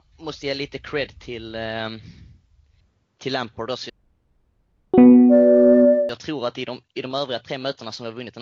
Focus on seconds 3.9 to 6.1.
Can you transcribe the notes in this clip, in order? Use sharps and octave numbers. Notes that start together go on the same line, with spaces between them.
B3 F#4
D5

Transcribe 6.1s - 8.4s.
Jag tror att i de, i de övriga tre mötena som vi har vunnit den